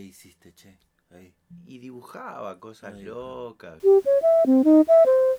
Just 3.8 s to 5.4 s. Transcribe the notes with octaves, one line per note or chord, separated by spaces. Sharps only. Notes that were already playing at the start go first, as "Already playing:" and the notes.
G4
C#5
E5
C4
D#4
E5
C5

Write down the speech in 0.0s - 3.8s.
hiciste, che? Ahí. Y dibujaba cosas Ahí locas,